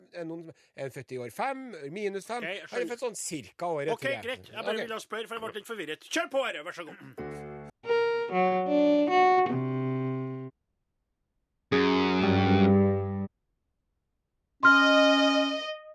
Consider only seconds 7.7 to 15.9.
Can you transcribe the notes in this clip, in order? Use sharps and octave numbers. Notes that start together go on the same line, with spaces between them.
A#4
F#3
D4
F#4
C3
F#2 G#4
G2 G3
C#4 D#5 C6 F6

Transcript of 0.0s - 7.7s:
Er han født i år fem? Minus fem? Ok, Han er født sånn cirka året okay, tre. greit. Jeg bare okay. ville spørre, for jeg ble litt forvirret. Kjør på, Are. Vær så god.